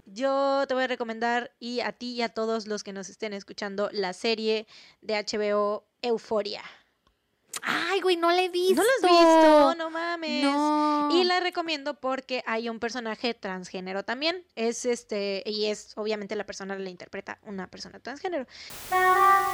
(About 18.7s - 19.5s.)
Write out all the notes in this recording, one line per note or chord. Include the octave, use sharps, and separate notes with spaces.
F#4
G4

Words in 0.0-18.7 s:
Yo te voy a recomendar y a ti y a todos los que nos estén escuchando la serie de HBO Euforia. Ay, güey, no la he visto. ¿No lo has visto? No mames. No. Y la recomiendo porque hay un personaje transgénero también. Es este, y es obviamente la persona la interpreta una persona transgénero.